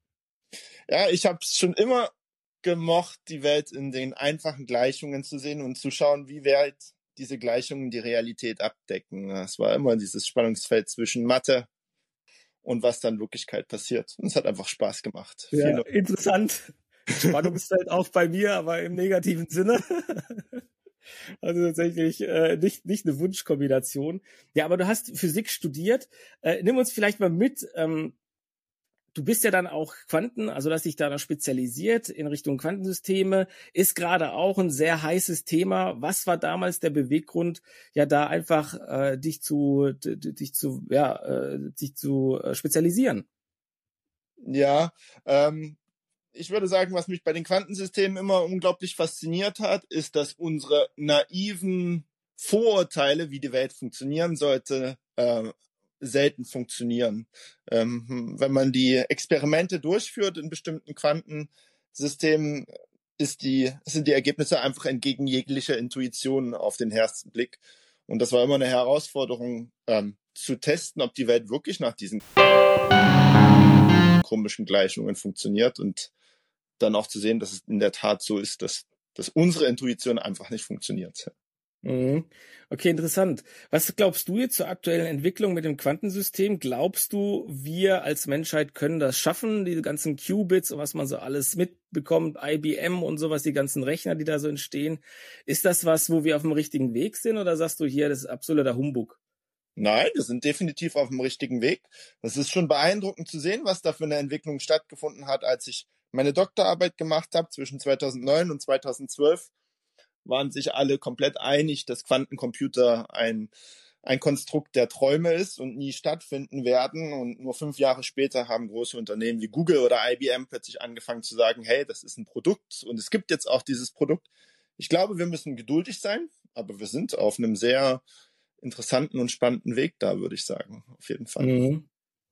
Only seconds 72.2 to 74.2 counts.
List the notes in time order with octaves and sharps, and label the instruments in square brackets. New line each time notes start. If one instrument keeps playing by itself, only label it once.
[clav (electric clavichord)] G4 C5 D5
[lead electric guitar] G#2 G3 [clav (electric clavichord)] F#5
[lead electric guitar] G2 C#3
[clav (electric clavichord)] G#2
[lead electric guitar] F3